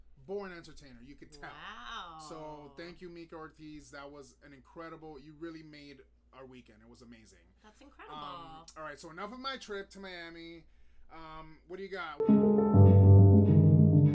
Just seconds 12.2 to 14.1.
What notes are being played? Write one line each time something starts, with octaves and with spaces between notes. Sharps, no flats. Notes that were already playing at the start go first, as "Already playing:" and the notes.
Already playing: A4
G#3
A4
A4
G2
G2
G2
G2
G#3
D#3
D#3
G#3
D3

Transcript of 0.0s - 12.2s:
born entertainer. You could tell. Wow. So thank you, Mika Ortiz. That was an incredible. You really made our weekend. It was amazing. That's incredible. Um, all right, so enough of my trip to Miami. Um, what do you got?